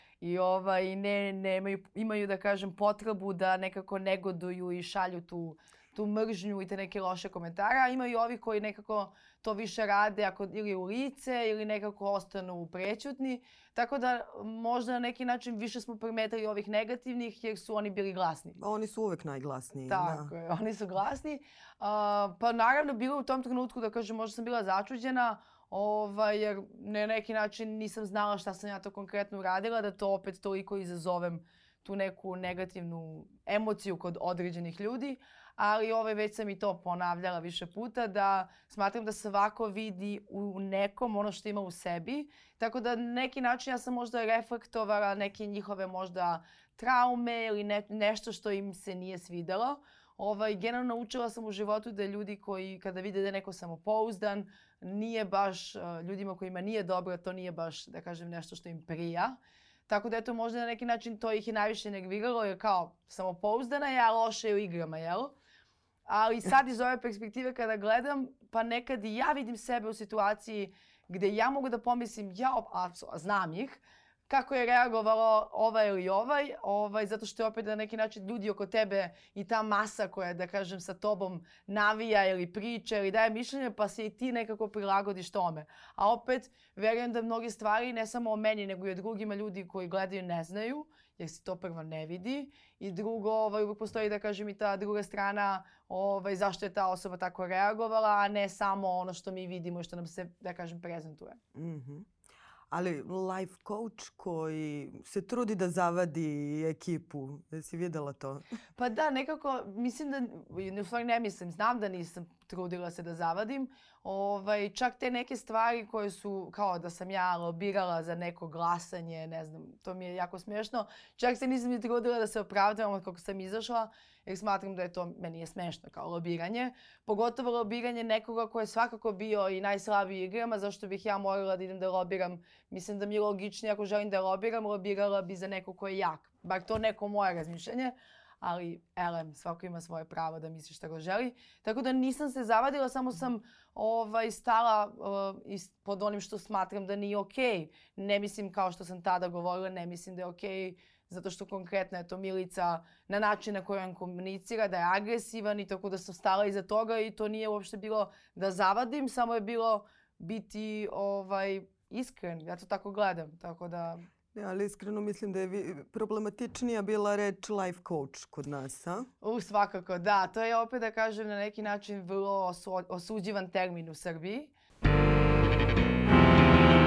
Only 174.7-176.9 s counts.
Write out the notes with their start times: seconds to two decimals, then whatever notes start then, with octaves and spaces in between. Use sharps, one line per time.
174.83 G1 G2 D3 F3 A#3
175.43 G2
175.51 G#2
175.59 A2
175.68 A#2
175.76 B1 B2
176.07 E2 C3 F3 G#3
176.38 C#2 C#3
176.54 D2 D3
176.70 D#3